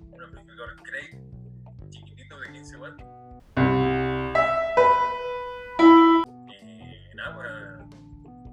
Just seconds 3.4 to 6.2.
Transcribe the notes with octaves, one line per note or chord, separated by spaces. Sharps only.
C2
E5
B4
E4